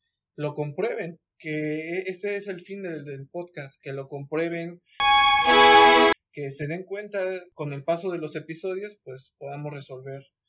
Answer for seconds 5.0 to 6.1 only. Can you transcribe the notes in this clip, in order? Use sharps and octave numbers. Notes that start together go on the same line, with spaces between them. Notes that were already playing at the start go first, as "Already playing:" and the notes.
Already playing: G#5 C#6
B3 E4 G#4 G#5 C#6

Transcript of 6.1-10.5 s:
que se den cuenta con el paso de los episodios, pues podamos resolver